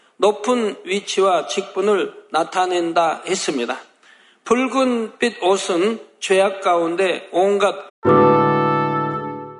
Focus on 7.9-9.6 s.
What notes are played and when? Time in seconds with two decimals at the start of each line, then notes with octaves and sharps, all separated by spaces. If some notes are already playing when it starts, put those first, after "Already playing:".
8.05 A2 D3 G#3 F#4 A4 B4 D6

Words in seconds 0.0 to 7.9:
높은 위치와 직분을 나타낸다 했습니다. 붉은빛 옷은 죄악 가운데 온갖